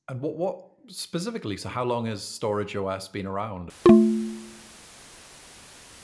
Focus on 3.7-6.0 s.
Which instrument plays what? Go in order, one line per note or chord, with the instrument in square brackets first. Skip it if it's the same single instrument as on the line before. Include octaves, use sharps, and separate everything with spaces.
[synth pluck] A3 F4